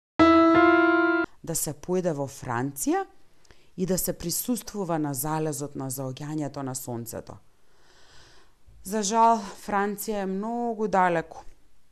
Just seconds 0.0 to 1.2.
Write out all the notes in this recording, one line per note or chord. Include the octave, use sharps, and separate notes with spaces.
E4
F4